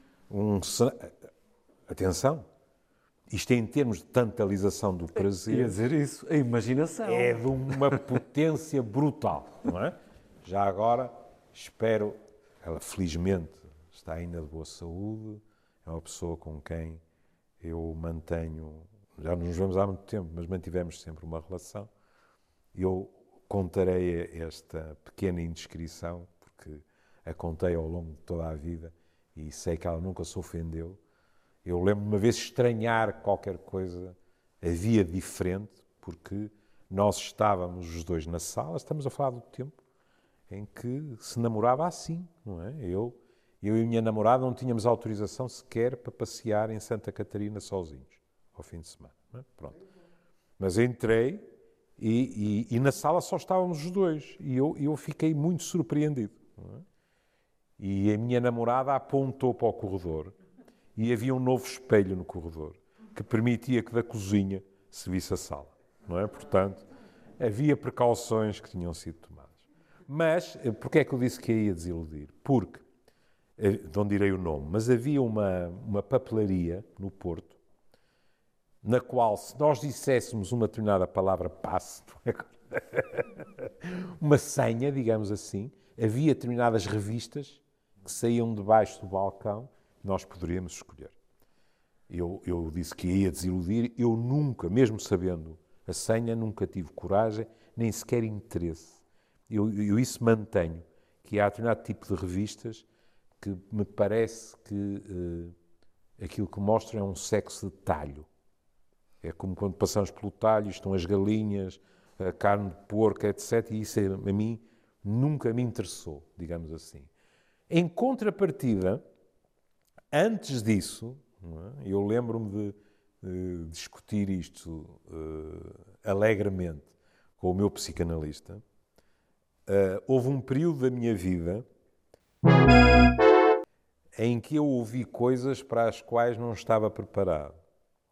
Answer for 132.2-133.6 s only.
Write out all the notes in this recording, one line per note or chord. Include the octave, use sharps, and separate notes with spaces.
C3 E3 F#3 G#4
B1 B2 B3 F5 G#6 D#7
E4 F#4 A4 C5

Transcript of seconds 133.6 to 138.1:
em que eu ouvi coisas para as quais não estava preparado